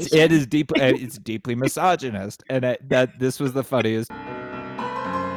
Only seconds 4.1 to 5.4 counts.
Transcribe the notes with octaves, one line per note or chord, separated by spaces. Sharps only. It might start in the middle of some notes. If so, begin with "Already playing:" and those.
Already playing: C2 G2 A3
B2
C2
A3 B4 B5
C5 C6
F#2
C5 C6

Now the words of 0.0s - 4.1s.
it's it is deep uh, it's deeply misogynist and I, that this was the funniest